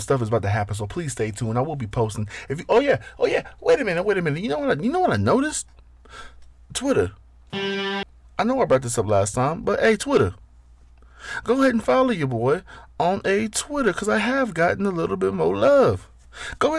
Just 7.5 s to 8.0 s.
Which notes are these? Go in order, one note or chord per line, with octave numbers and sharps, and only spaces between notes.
G3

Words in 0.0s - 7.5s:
stuff is about to happen. So please stay tuned. I will be posting. If you, oh yeah, oh yeah, wait a minute, wait a minute. You know what? I, you know what I noticed? Twitter.